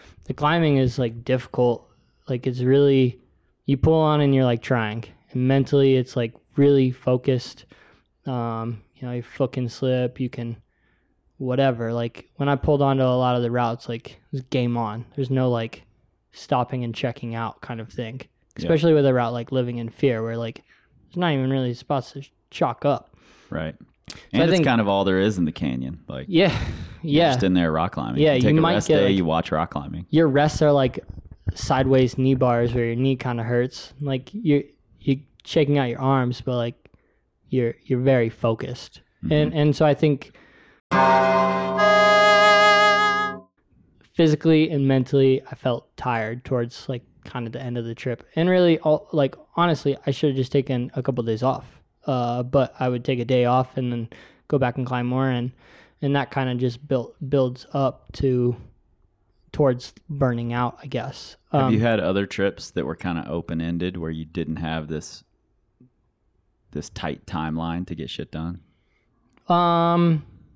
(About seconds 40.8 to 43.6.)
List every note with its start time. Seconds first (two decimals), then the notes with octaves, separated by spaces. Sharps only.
40.91 F#2 C3
41.79 G#4 D#5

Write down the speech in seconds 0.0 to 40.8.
the climbing is like difficult. Like it's really you pull on and you're like trying, and mentally it's like really focused. Um, you know, your foot can slip, you can whatever. Like when I pulled onto a lot of the routes, like it was game on. There's no like stopping and checking out kind of thing. Especially with a route like living in fear, where like there's not even really spots to chalk up. Right. And I it's think- kind of all there is in the canyon. Like Yeah, you're yeah. just in there rock climbing. Yeah, you take you a might rest get, day, like- you watch rock climbing. Your rests are like sideways knee bars where your knee kind of hurts. Like you're you shaking out your arms, but like you're you're very focused. And and so I think